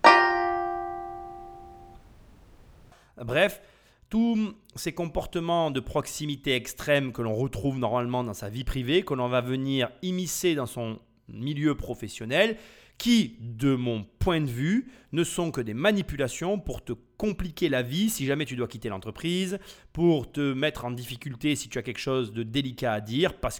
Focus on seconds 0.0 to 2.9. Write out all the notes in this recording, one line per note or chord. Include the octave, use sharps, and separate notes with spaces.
F4 G4 A#5